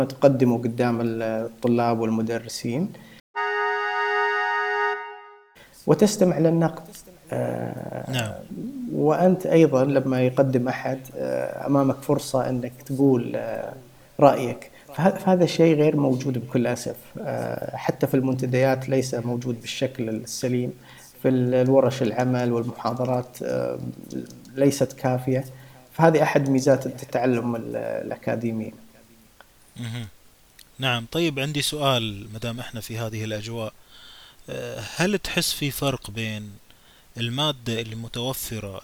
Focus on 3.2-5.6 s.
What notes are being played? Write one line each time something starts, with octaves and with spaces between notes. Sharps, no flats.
G#4 F#5 A#5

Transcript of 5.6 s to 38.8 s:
وتستمع للنقد. آه، نعم. وأنت أيضا لما يقدم أحد آه، أمامك فرصة أنك تقول آه، رأيك. فهذا الشيء غير موجود بكل أسف. حتى في المنتديات ليس موجود بالشكل السليم. في الورش العمل والمحاضرات ليست كافية. فهذه أحد ميزات التعلم الأكاديمي. نعم. طيب عندي سؤال مدام إحنا في هذه الأجواء. هل تحس في فرق بين المادة اللي متوفرة